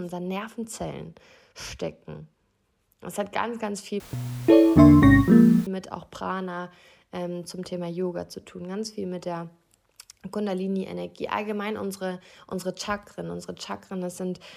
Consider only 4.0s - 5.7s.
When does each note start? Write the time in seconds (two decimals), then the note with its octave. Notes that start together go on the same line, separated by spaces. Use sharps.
4.13 B2
4.48 E4 A4 C#5 D5
4.76 E2 D3 A#3 D4 E5 C6
5.02 A1 G#2 C3 C#4 C#6 A#6
5.28 F3 G#3 A#3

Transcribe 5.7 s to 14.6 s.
mit auch Prana ähm, zum Thema Yoga zu tun, ganz viel mit der Kundalini-Energie, allgemein unsere, unsere Chakren. Unsere Chakren, das sind